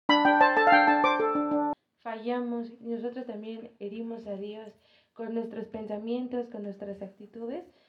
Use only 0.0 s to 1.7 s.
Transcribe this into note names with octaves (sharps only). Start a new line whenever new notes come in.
D4 B5
D4 G5
C5 A5
A4 A5
F5
D4 G5
D4 A5
C5 D6
A4
D4
D4